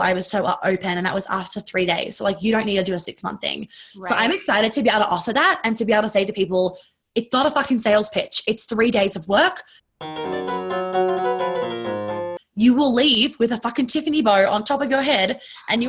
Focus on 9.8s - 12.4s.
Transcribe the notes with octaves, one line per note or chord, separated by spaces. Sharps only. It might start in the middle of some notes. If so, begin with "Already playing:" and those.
D#3
A#4
F#2
D5
F#3 B4
F#3 F4
F#3 F#4
F4
F#3
B4
F3 B4
B4
A#2
A#4
G#2
F3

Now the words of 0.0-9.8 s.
I was so open, and that was after three days. So, like, you don't need to do a six month thing. So, I'm excited to be able to offer that and to be able to say to people, it's not a fucking sales pitch. It's three days of work.